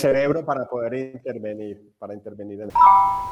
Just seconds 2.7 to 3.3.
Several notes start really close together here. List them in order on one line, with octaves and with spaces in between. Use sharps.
A#5 B5 E6 D6 G5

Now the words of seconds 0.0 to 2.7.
cerebro para poder intervenir, para intervenir en